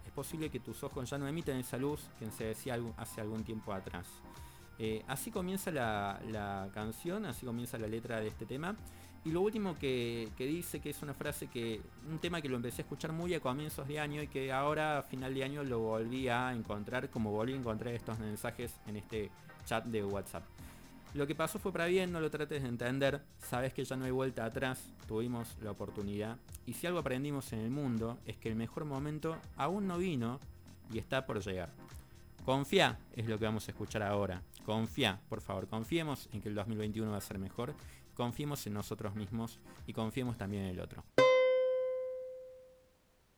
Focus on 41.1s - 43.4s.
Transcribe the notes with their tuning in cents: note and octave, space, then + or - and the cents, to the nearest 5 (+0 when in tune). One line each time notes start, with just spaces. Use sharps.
C5 -30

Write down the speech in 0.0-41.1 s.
Es posible que tus ojos ya no emiten esa luz que se decía hace algún tiempo atrás. Eh, así comienza la, canción, así comienza la letra de este tema. Y lo último que, dice, que es una frase que, un tema que lo empecé a escuchar muy a comienzos de año y que ahora a final de año lo volví a encontrar, como volví a encontrar estos mensajes en este chat de WhatsApp. Lo que pasó fue para bien, no lo trates de entender, sabes que ya no hay vuelta atrás, tuvimos la oportunidad. Y si algo aprendimos en el mundo es que el mejor momento aún no vino y está por llegar. Confía es lo que vamos a escuchar ahora. Confía, por favor, confiemos en que el 2021 va a ser mejor. Confiemos en nosotros mismos y confiemos también en el otro.